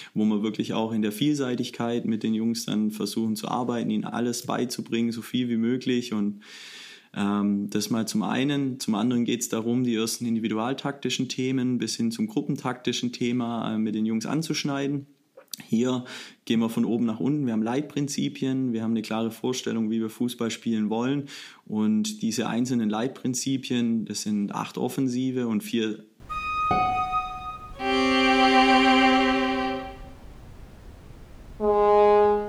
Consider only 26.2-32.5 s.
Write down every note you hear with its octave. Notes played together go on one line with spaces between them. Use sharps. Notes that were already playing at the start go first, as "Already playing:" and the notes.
D#6
F#5
C4 G4 C#5
G#3